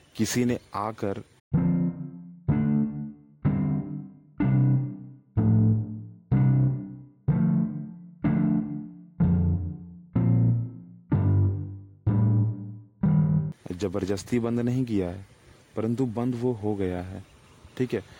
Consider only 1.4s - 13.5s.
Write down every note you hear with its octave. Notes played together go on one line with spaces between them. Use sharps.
D3 F3 C4
D3 A3 D4
D3 G3 C4
C3 G3 D4
A2 F3 A3 D4
C3 G3 A#3 D4
D3 F3 A3
D3 F3 A3 D4
F2 D3 F3
A#2 F3 C4
G2 D3 G3 D4
A2 G3 D4
G2 D#3 G3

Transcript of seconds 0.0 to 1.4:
किसी ने आकर